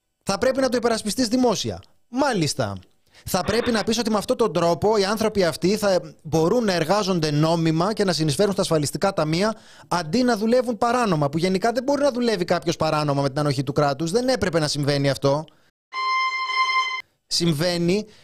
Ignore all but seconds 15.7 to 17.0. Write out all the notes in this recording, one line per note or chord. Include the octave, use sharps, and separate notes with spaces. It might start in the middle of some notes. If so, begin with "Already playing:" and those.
C6
C6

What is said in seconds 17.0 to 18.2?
Συμβαίνει